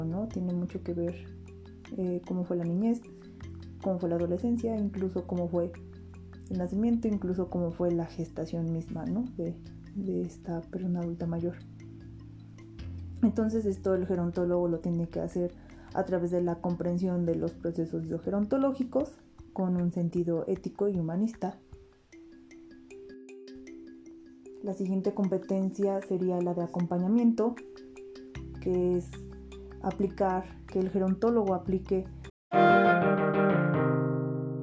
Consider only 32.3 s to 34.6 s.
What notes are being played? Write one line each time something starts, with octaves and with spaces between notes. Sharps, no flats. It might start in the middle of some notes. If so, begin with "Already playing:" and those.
D#3 G3 F4
G3 A#3
F3 G#3
D#3 G3
D#3 G3
D#3 G3
D3 F3
C3 D#3